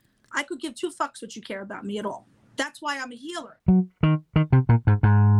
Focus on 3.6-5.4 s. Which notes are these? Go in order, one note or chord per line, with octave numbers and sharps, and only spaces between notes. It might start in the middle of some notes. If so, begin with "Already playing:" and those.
F#3
D#3
D#3
C3
A#2
G#2
G#2